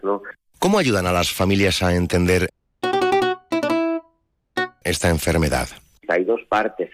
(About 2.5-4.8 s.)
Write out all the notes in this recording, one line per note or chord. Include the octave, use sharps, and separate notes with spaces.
F#4
G4
F#4
G4
F#4
E4
D4
E4
F#4